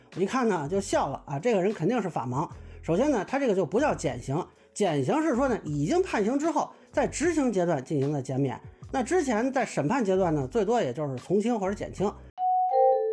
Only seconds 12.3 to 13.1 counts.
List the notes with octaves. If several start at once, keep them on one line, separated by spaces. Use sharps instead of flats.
F#5
A#4 C5 G5
A4